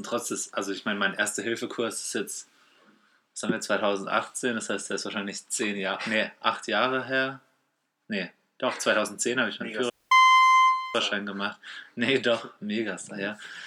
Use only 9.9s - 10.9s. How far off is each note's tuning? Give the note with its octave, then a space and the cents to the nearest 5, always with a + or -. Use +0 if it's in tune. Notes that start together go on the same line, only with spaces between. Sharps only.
C6 -15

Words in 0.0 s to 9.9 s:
Trotz des, also ich meine, mein Erste-Hilfe-Kurs ist jetzt, was haben wir, 2018, das heißt, der ist wahrscheinlich zehn Jahre, nee, acht Jahre her. Nee, doch, 2010 habe ich meinen Megastar.